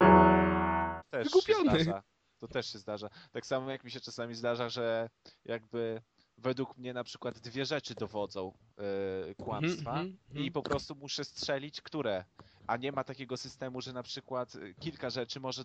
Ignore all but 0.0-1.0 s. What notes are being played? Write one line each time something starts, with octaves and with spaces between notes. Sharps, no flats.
E2 F#3